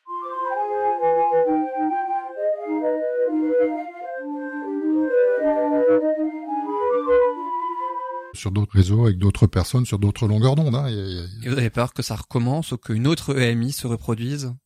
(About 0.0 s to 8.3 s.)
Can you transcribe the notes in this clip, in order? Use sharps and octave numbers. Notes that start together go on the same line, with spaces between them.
F4 C6
C5 D6
C6
F4 B5
G5
G#4 G#5
C5
F4
B4 G#5
F4
B4
D#4 G5
C5
D#4
F4
F4
C5
G#4 D#5
G#4
F5
D#4
B4 D#5
B4
F4
D#4 F5
B4
D#4
F4
F4
C5
D4
C5
D4
G4
D#4
C5
B4 D5
G4
D#5
D4
B4 D#5
B4 D#5
D#4 D5
D#4 D#5
D#4
F5
D#4
D4 G#5
G#4
B5
B4
D4 D6
B4 C6
D4 B5
F4
F4
F4
C5
C5
F4